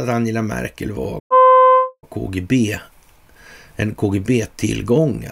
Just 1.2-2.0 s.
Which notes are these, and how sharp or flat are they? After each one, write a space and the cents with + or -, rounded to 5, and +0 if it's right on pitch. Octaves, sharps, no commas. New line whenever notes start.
C5 -30